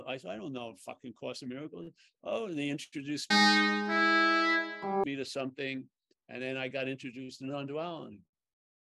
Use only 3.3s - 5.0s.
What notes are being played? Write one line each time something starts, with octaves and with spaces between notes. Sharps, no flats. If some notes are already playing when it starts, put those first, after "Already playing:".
Already playing: G#3 D#4
E4
G3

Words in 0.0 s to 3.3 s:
I, said, I don't know fucking Course in Miracles. Oh, and they introduced